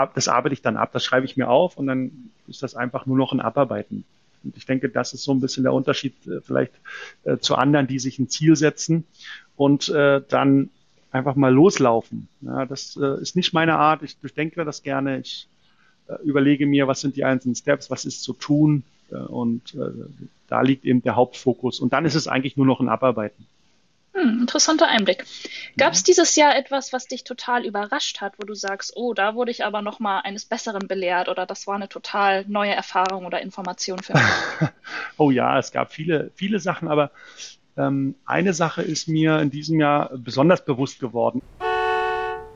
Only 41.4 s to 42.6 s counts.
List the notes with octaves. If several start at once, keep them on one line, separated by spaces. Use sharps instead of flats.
F#4 A4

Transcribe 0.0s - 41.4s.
das arbeite ich dann ab. Das schreibe ich mir auf und dann ist das einfach nur noch ein Abarbeiten. Und ich denke, das ist so ein bisschen der Unterschied äh, vielleicht äh, zu anderen, die sich ein Ziel setzen und äh, dann einfach mal loslaufen. Ja, das äh, ist nicht meine Art. Ich durchdenke das gerne. Ich äh, überlege mir, was sind die einzelnen Steps, was ist zu tun. Und äh, da liegt eben der Hauptfokus. Und dann ist es eigentlich nur noch ein Abarbeiten. Hm, interessanter Einblick. Gab es dieses Jahr etwas, was dich total überrascht hat, wo du sagst, oh, da wurde ich aber noch mal eines Besseren belehrt oder das war eine total neue Erfahrung oder Information für mich? oh ja, es gab viele, viele Sachen, aber ähm, eine Sache ist mir in diesem Jahr besonders bewusst geworden.